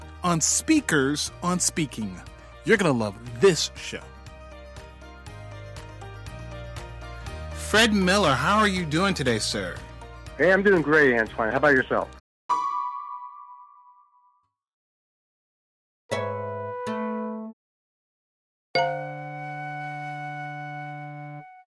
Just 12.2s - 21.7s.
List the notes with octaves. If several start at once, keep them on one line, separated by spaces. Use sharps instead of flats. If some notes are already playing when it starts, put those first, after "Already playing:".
B5 C#6 D6
G#2 B4 C#5 E5
A3
D3 C5 F5 F#5 A#5